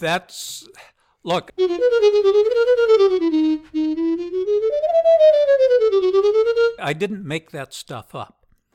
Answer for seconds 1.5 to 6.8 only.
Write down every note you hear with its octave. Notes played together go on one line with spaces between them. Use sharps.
F#4
F4
B4
A#4
G#4
G#4
G4
G#4
A4
B4
A#4
B4
A#4
A4
G4
F#4
E4
D#4
D#4
E4
F4
F#4
G#4
A4
D5
D#5
F5
E5
E5
D#5
D5
C#5
C5
B4
A4
G4
F#4
G4
G#4
A4
A#4
A#4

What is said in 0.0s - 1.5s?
that's look.